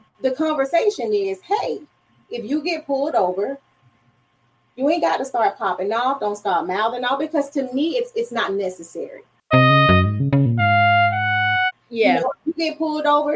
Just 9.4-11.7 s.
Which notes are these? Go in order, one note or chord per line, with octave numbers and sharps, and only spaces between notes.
C3 D#5
C#3
F#2
G#2
C#3
C#3
A#2
G#2 F5
F#5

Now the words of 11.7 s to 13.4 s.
Yeah. You, know, you get pulled over.